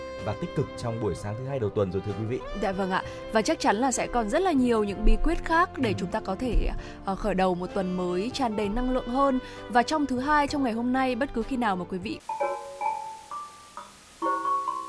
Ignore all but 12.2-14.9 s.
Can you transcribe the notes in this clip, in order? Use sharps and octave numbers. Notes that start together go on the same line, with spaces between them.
A5
F#4 A#4 C#5 G#5
G#5
A5
D6
D#6
E4 G4 C5 C#6
C#6
C6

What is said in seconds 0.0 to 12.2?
và tích cực trong buổi sáng thứ hai đầu tuần rồi thưa quý vị. Dạ vâng ạ. Và chắc chắn là sẽ còn rất là nhiều những bí quyết khác để chúng ta có thể ờ, khởi đầu một tuần mới tràn đầy năng lượng hơn. Và trong thứ hai trong ngày hôm nay bất cứ khi nào mà quý vị